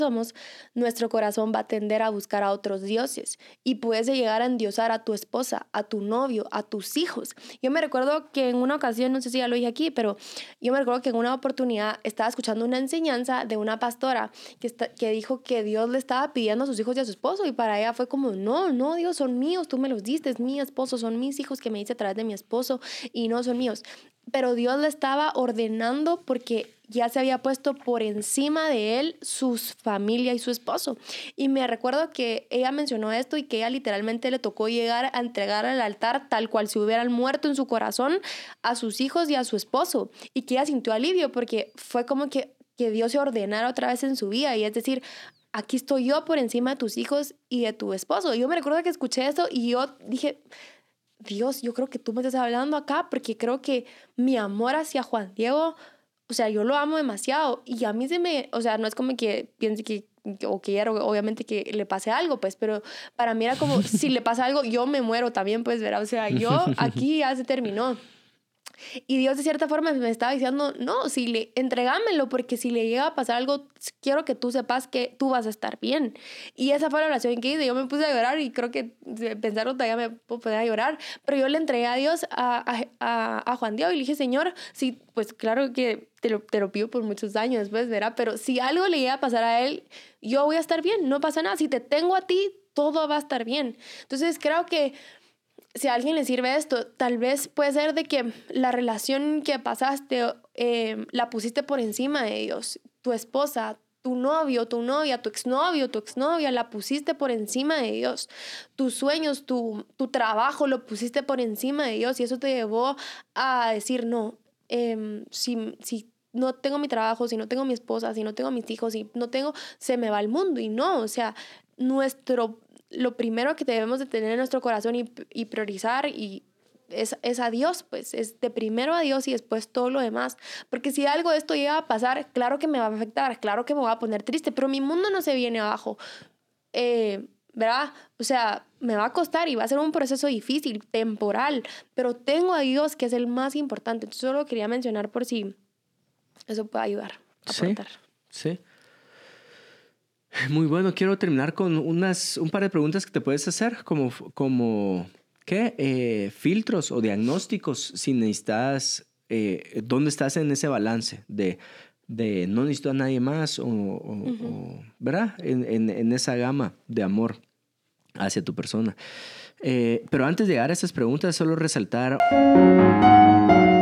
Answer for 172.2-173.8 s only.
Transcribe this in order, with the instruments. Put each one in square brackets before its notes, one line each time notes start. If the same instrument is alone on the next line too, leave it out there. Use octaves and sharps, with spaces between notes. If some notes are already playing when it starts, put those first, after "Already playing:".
Already playing: [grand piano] F5
C#4
F#3
G#2
G#2 F#5
G#2
F#3 F5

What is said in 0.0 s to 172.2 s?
somos, nuestro corazón va a tender a buscar a otros dioses y puedes llegar a endiosar a tu esposa, a tu novio, a tus hijos. Yo me recuerdo que en una ocasión, no sé si ya lo dije aquí, pero yo me recuerdo que en una oportunidad estaba escuchando una enseñanza de una pastora que, que dijo que Dios le estaba pidiendo a sus hijos y a su esposo y para ella fue como, no, no, Dios, son míos, tú me los diste, es mi esposo, son mis hijos que me hice a través de mi esposo y no son míos pero Dios le estaba ordenando porque ya se había puesto por encima de él su familia y su esposo. Y me recuerdo que ella mencionó esto y que ella literalmente le tocó llegar a entregar al altar tal cual si hubieran muerto en su corazón a sus hijos y a su esposo. Y que ella sintió alivio porque fue como que, que Dios se ordenara otra vez en su vida. Y es decir, aquí estoy yo por encima de tus hijos y de tu esposo. Yo me recuerdo que escuché esto y yo dije, Dios, yo creo que tú me estás hablando acá porque creo que mi amor hacia Juan Diego, o sea, yo lo amo demasiado y a mí se me, o sea, no es como que piense que o quiero obviamente que le pase algo, pues, pero para mí era como, si le pasa algo, yo me muero también, pues, ¿verdad? O sea, yo aquí ya se terminó. Y Dios de cierta forma me estaba diciendo, no, si le, entregámelo, porque si le llega a pasar algo, quiero que tú sepas que tú vas a estar bien. Y esa fue la oración que hice. Yo me puse a llorar y creo que pensaron todavía me podía llorar, pero yo le entregué a Dios, a, a, a, Juan Diego, y le dije, Señor, sí, pues claro que te lo, te lo pido por muchos años después, ¿verdad? Pero si algo le llega a pasar a él, yo voy a estar bien, no pasa nada. Si te tengo a ti, todo va a estar bien. Entonces creo que si a alguien le sirve esto, tal vez puede ser de que la relación que pasaste eh, la pusiste por encima de Dios. Tu esposa, tu novio, tu novia, tu exnovio, tu exnovia, la pusiste por encima de Dios. Tus sueños, tu, tu trabajo lo pusiste por encima de Dios y eso te llevó a decir, no, em, si, si no tengo mi trabajo, si no tengo mi esposa, si no tengo mis hijos, si no tengo, se me va el mundo. Y no, o sea, nuestro lo primero que debemos de tener en nuestro corazón y, priorizar y es, es, a Dios, pues es de primero a Dios y después todo lo demás. Porque si algo de esto llega a pasar, claro que me va a afectar, claro que me va a poner triste, pero mi mundo no se viene abajo. Eh, ¿Verdad? O sea, me va a costar y va a ser un proceso difícil, temporal, pero tengo a Dios que es el más importante. Entonces solo quería mencionar por si eso puede ayudar, aportar. Sí, sí. Muy bueno, quiero terminar con unas, un par de preguntas que te puedes hacer como, como ¿qué? Eh, filtros o diagnósticos si necesitas, eh, dónde estás en ese balance de, de no necesito a nadie más o, ¿verdad? En, en, esa gama de amor hacia tu persona. Eh, pero antes de llegar a estas preguntas, solo resaltar